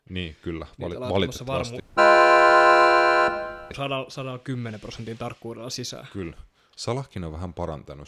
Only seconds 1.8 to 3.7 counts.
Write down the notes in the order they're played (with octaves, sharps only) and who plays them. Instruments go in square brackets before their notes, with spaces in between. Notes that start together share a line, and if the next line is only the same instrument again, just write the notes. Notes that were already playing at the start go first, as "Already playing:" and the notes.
[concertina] G#3 F4 B4 G5 E6 F6